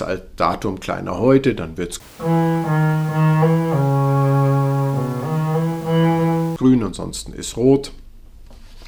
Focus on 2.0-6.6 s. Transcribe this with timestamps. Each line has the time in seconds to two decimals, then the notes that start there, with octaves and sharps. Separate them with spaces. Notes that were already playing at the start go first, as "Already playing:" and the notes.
2.21 E3
2.67 D#3
3.12 D#3
3.42 E3
3.73 C#3
4.94 B2
5.24 D#3
5.54 E3
5.84 E3